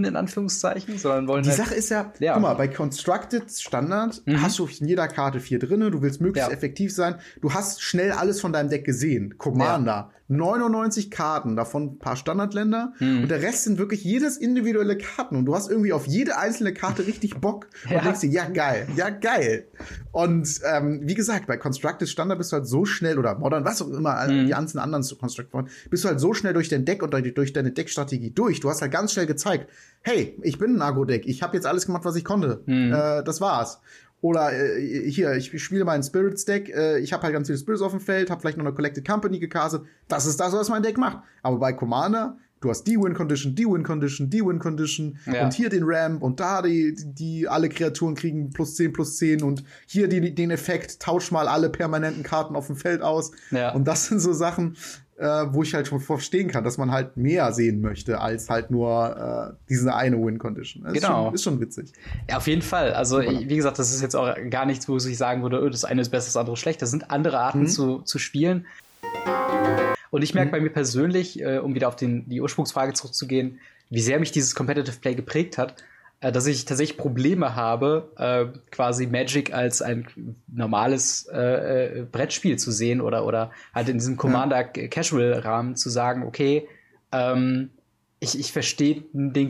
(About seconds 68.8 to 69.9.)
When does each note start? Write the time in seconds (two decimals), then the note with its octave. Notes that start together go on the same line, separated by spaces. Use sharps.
69.03 A#4
69.14 F5
69.26 C4 C#4 F#4 G#4
69.48 G#2 G4
69.64 A2 E3 E4 F#4
69.77 B3 C4 F#4 G4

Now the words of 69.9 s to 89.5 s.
Und ich merke mhm. bei mir persönlich, äh, um wieder auf den, die Ursprungsfrage zurückzugehen, wie sehr mich dieses Competitive Play geprägt hat äh, dass ich tatsächlich Probleme habe, äh, quasi Magic als ein normales äh, äh, Brettspiel zu sehen oder, oder halt in diesem Commander-Casual-Rahmen zu sagen, okay, ähm, ich, ich verstehe den